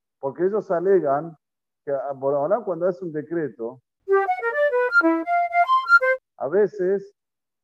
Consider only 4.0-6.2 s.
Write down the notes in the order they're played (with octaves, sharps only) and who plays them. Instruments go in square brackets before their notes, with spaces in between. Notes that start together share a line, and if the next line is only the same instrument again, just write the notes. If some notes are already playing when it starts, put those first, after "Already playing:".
[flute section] G4
F#5
A#4
D5
B4
F6
E4
F5
F5
C6
F6
C5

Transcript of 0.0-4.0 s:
Porque ellos alegan que ahora cuando hace un decreto,